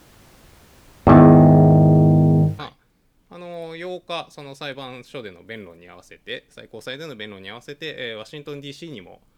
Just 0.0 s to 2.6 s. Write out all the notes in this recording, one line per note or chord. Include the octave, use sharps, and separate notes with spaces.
E2 G#2 D#3